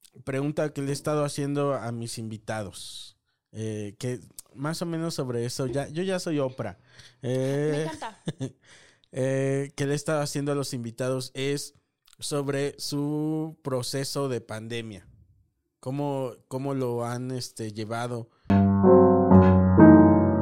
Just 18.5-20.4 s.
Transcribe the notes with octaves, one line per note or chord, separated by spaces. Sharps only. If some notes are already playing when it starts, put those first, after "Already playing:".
Already playing: G2
F#3 C4
F#2
E3 A3 D#4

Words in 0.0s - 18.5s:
pregunta que le he estado haciendo a mis invitados. eh, que más o menos sobre eso. Ya, yo ya soy Oprah. Eh, Me encanta. eh, que le he estado haciendo a los invitados es sobre su proceso de pandemia. ¿Cómo, cómo lo han este, llevado?